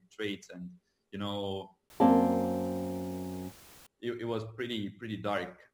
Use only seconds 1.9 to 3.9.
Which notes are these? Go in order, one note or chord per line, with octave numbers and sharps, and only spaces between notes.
F#2 A#3 C4 D5 A5